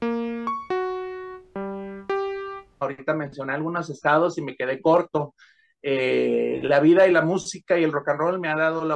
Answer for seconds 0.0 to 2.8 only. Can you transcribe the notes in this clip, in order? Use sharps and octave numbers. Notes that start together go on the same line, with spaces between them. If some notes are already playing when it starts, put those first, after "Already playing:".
A#3
C#6
F#4
G3
G4